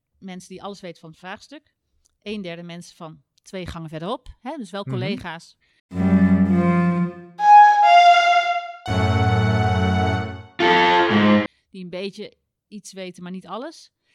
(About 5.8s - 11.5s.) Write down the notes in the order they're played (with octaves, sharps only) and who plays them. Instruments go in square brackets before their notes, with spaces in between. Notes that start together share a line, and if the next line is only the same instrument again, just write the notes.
[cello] F#2 G3
F3
[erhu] G#5
F5
[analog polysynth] F#2 A2 F#5
[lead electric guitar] F4 A4
G#2